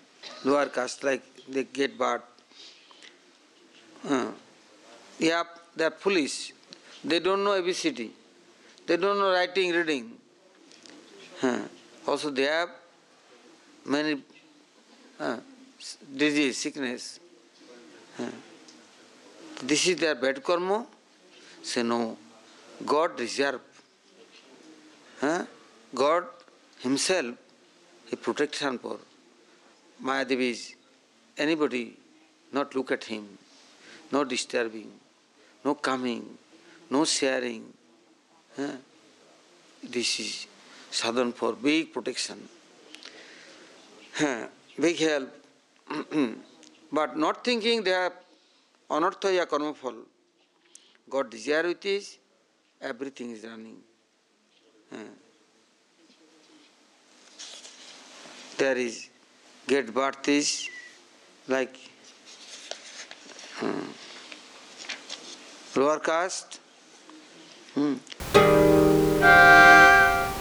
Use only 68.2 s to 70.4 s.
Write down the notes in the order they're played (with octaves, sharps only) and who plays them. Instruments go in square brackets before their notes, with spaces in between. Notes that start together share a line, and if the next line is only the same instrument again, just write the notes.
[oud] D#3 G3 G#4
[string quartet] G4 [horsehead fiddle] C5 F5 [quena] G6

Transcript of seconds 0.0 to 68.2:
lower caste, like they get birth. Uh, yeah, they are foolish. They don't know ABCD. They don't know writing, reading. Huh. Also, they have many uh, disease, sickness. Huh. This is their bad karma. Say no. God reserve. Huh? God Himself, He protection for. Mayadevi is anybody not look at Him, no disturbing, no coming, no sharing. Huh? this is sadhan for big protection, huh? big help. but not thinking they have anartha ya karma phal. God desire with is, everything is running. Huh? There is get birth is like um, lower caste, hmm,